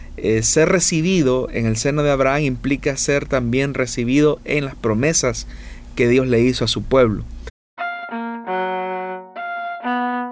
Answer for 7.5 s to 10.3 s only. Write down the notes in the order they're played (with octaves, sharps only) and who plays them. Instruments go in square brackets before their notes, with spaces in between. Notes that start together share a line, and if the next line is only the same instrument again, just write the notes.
[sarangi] F5
A#3
F#3
F5
B3